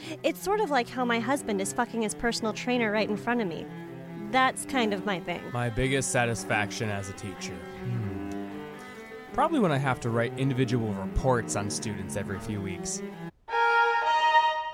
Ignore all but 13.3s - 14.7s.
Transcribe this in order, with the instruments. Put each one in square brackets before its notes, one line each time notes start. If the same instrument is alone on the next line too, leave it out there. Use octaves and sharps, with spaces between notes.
[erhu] A#4 [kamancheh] G#5
[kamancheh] D#5 [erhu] A#5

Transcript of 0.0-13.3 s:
It's sort of like how my husband is fucking his personal trainer right in front of me. That's kind of my thing. My biggest satisfaction as a teacher. Probably when I have to write individual reports on students every few weeks.